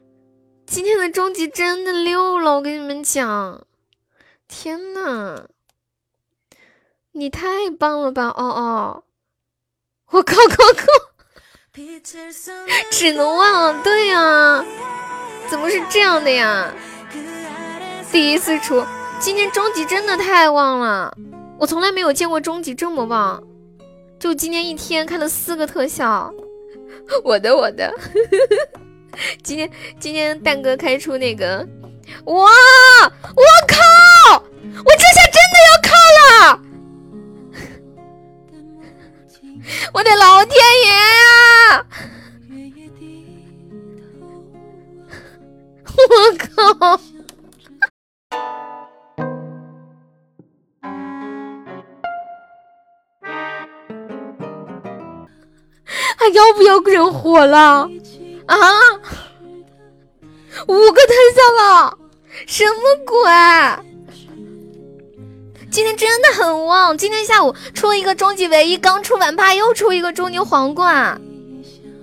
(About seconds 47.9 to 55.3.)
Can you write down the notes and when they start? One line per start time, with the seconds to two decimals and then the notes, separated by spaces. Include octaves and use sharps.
48.32 D3 D#3 B3 A5
49.18 D#3 B3 C5
50.83 F#2 G3 C#4 G5
51.21 G#3
51.66 C3 F#3 C#4
52.04 F5
53.24 D3 D#4 G4
53.90 A3
54.09 G#3 A3 C4 C#4
54.39 D#3 G3 D4 A#4 D5 D#5
54.66 D2 F#3 G#3 C4
54.84 A#2 G3 A#3 G4 D#5
55.00 E2 E4